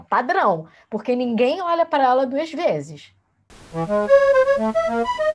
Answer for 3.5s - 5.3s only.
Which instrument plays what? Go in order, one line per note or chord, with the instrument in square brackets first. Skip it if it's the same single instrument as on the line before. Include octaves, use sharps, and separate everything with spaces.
[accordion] E3
G#3
C#5
C5
C#5
A3
E5
A#3
B5
D#5